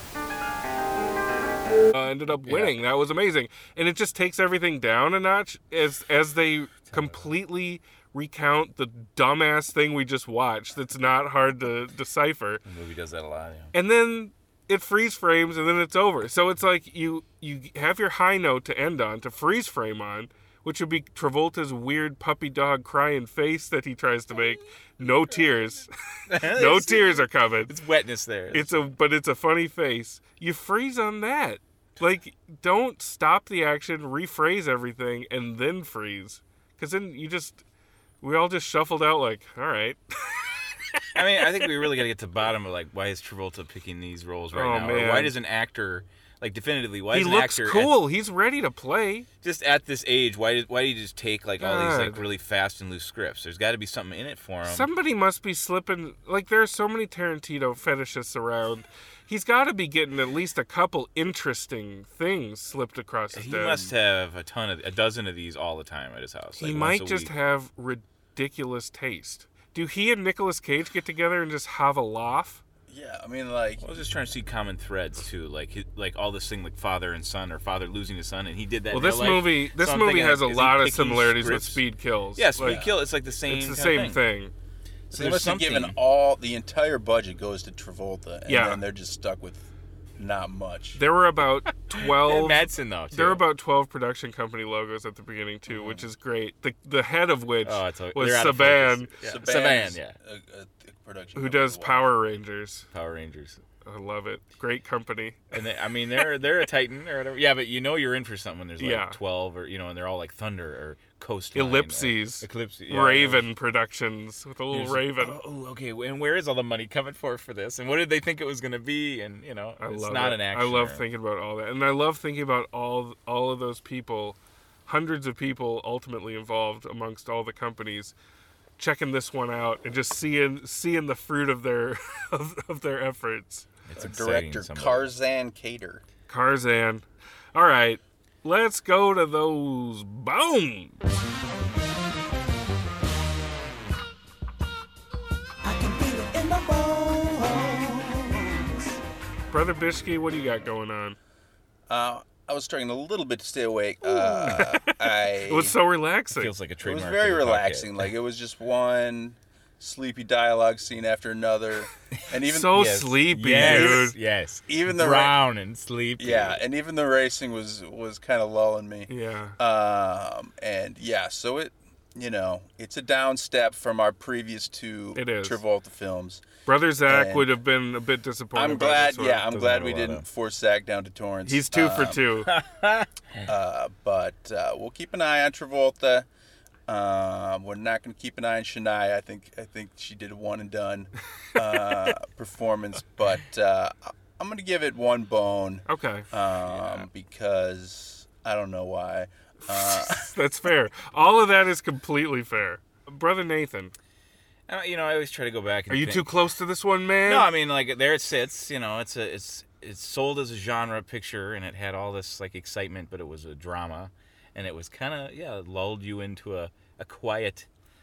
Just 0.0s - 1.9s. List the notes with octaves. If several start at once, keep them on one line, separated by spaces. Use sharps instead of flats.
D4
G#5
F5
C3
D#4
G#3
G4
B2
C#4
A2